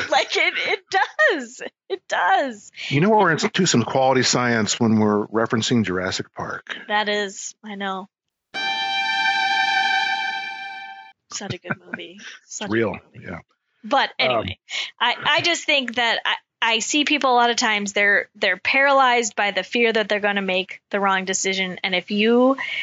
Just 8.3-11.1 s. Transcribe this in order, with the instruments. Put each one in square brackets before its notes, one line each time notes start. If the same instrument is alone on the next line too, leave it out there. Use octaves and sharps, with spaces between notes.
[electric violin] G5 A5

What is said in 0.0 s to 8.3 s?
Like it, it does. It does. You know, we're into some quality science when we're referencing Jurassic Park. That is, I know,